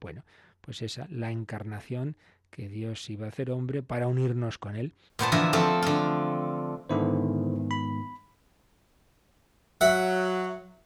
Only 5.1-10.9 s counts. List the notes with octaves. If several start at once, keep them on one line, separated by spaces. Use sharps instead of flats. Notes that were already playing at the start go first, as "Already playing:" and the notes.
A#2 B3 C5 A5
D3 E3 F3 E5 A#5
F3 A3 C4 A4
D3 F4
G#2 D3 D#3 B3 E4 C5
B5
F#3 E5 F#5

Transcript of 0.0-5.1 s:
Bueno, pues esa, la encarnación que Dios iba a hacer hombre para unirnos con Él,